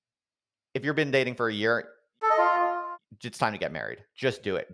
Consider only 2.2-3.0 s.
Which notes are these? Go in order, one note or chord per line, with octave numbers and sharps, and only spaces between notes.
A4
D#5
F4